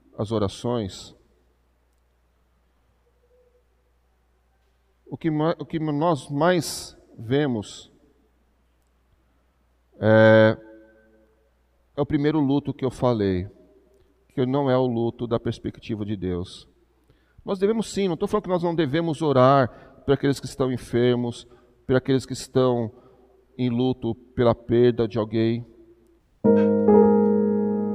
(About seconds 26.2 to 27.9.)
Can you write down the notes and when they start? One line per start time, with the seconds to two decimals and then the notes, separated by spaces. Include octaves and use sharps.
26.44 G#2 A#4
26.87 G#3 G#4
26.94 A#4
27.02 G#4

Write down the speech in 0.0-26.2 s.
as orações, o que, o que nós mais vemos é, é o primeiro luto que eu falei, que não é o luto da perspectiva de Deus. Nós devemos sim, não estou falando que nós não devemos orar para aqueles que estão enfermos, para aqueles que estão em luto pela perda de alguém.